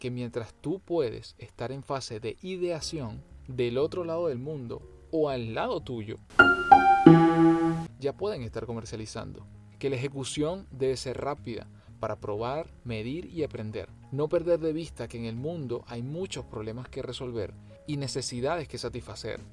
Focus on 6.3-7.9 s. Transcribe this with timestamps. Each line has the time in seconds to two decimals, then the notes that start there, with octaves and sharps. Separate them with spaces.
6.39 F6
6.72 G5
7.06 E3